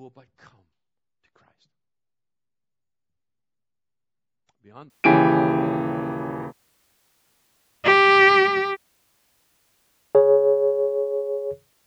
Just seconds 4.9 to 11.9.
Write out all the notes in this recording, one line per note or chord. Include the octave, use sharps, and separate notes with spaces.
D#1 C#3 E3 G4 G#5 D7
G4
G#4 C#5